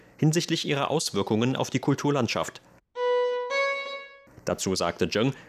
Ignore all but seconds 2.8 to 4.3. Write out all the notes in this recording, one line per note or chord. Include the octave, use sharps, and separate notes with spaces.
B4
C#5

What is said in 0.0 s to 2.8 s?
hinsichtlich ihrer Auswirkungen auf die Kulturlandschaft.